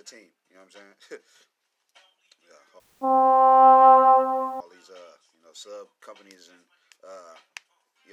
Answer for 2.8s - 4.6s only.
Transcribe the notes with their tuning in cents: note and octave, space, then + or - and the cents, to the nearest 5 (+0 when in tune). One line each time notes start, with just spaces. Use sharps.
C4 +5